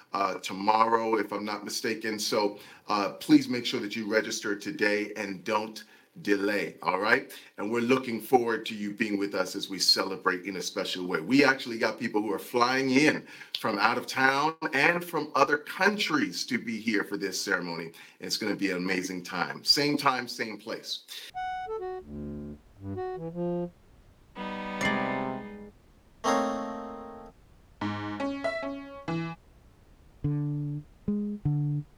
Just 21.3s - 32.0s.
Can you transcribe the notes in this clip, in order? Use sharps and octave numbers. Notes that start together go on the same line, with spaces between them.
F#5
A4
F#4
D2
G2
F#4
E3
F3
G3 B3 D#4
C3 G#3 D5 A6 C7 F#7
A3 A#3 C4 D#4 C#5 F5
G#2
C#4
E5
C#4
E3
D3
G#3
D3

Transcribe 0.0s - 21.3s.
uh, tomorrow, if I'm not mistaken. So uh, please make sure that you register today and don't delay. All right. And we're looking forward to you being with us as we celebrate in a special way. We actually got people who are flying in from out of town and from other countries to be here for this ceremony. It's going to be an amazing time. Same time, same place.